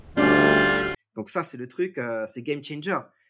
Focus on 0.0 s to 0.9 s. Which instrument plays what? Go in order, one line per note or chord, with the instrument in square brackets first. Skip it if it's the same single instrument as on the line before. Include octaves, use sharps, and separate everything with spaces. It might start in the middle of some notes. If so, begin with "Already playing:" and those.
[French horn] D2 [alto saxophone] G3 [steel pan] C#4 D4 D5 [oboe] F4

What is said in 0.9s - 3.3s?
Donc ça, c'est le truc, euh, c'est game changer.